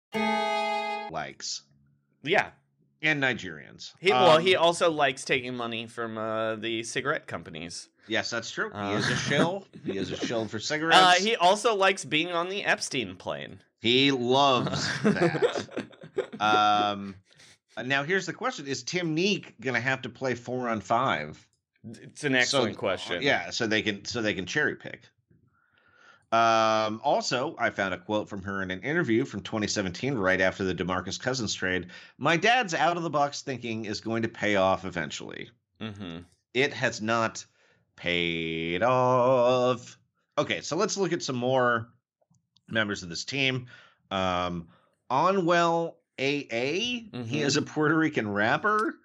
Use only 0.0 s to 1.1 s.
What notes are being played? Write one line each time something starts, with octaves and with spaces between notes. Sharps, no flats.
A3 G#4